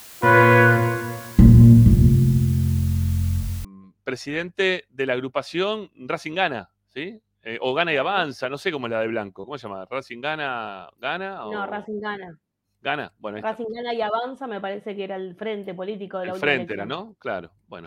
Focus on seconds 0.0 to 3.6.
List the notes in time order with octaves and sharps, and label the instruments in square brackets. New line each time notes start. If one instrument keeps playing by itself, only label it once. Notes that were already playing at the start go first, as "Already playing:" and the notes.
[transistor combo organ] A#2 [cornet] F4 [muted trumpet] B4 [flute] C#5
[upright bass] A#2
F1